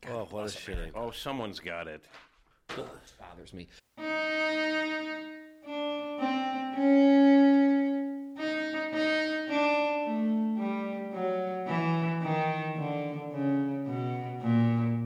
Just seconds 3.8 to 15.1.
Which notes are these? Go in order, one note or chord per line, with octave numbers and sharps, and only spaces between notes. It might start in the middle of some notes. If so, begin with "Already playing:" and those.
D#4
D4
C4
C#4
D#4
D#4
D4
A3
G3
F#3
E3
D#3
D3
C#3
B2
A#2